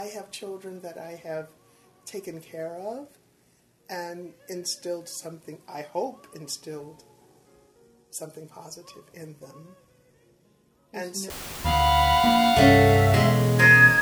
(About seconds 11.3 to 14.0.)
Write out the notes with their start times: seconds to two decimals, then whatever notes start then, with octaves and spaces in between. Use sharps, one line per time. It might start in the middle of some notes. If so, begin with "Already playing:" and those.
11.64 D2 F5 F#5 B5
12.24 A#3 D4
12.56 C2 G2 A3 C#4 E5
13.14 B2 E3 G#3
13.59 A#4 C5 D#5 G#6